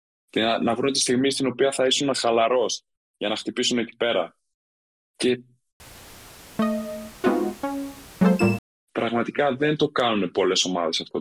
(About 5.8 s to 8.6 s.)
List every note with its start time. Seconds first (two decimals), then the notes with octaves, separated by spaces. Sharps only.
6.59 A3 D#5
7.24 G#3 B3 C4 D#4 F4 F#4
7.63 C#4
8.21 F#3 G#3 A#3 A4 C5
8.39 A2 G3 A#3 F4 E7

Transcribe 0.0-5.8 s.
να, να βρουν τη στιγμή στην οποία θα ήσουν χαλαρός για να χτυπήσουν εκεί πέρα. Και